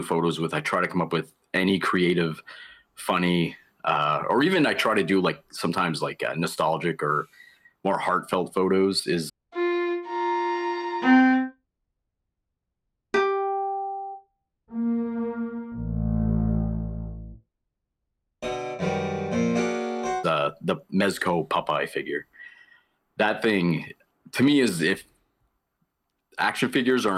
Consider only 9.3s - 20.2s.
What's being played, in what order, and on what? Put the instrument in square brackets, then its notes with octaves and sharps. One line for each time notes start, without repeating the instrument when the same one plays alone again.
[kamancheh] F4
F4 A#5
[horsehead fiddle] C4
[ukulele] G4
[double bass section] A#3
A1
[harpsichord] B2 D3 D#5 D#6
F#2 D#3 G3 B3
F2 A#2 C5
A#3 C#4 D4 F#4 G#4
F#4 C5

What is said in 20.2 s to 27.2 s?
uh, the Mezco Popeye figure. That thing to me is if action figures are